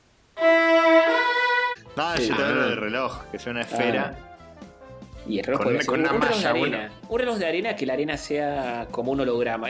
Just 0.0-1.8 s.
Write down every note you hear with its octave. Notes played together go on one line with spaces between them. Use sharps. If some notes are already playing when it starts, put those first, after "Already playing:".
E4
B4